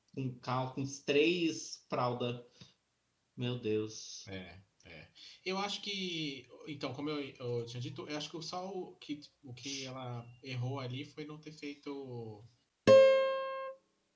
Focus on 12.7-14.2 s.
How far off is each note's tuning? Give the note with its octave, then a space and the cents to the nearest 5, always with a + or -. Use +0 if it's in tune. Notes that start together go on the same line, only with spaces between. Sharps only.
C5 +35